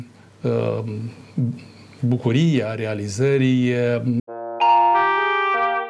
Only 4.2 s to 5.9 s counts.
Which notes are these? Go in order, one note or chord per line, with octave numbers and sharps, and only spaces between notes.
A#2
F4 G#5 A#5
G4
G#4
A#3